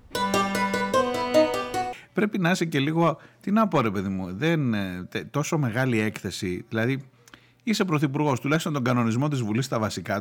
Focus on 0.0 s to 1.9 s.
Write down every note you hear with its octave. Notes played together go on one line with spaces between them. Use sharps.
G3 B4
G4
B4
B4
B3 C5
E4
D#4
G4
F#4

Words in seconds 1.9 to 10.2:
πρέπει να είσαι και λίγο. Τι να πω, ρε παιδί μου, δεν, ε, τόσο μεγάλη έκθεση. Δηλαδή Είσαι πρωθυπουργός, τουλάχιστον τον κανονισμό της Βουλής στα βασικά.